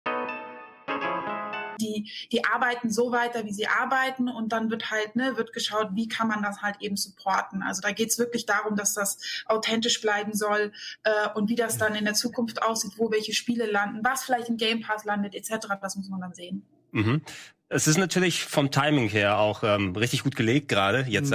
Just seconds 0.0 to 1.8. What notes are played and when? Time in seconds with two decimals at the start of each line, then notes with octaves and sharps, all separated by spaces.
0.06 B3 D#4 A4 C#5 D#5
0.29 A5
0.88 C#4 D#4 G#4 A4 C5 C#5
1.01 F3 E4 G#4 C#5
1.27 G#3 E5
1.53 F#5 A5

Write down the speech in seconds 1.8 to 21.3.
die, die arbeiten so weiter, wie sie arbeiten. Und dann wird halt, ne, wird geschaut, wie kann man das halt eben supporten. Also da geht es wirklich darum, dass das authentisch bleiben soll äh, und wie das dann in der Zukunft aussieht, wo welche Spiele landen, was vielleicht im Game Pass landet, etc. Das muss man dann sehen sehen. Mhm. Es ist natürlich vom Timing her auch ähm, richtig gut gelegt gerade, jetzt mhm.